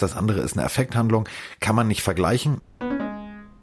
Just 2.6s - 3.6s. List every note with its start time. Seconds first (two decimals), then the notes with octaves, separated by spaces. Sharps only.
2.81 B3
2.90 C#4
3.00 G#3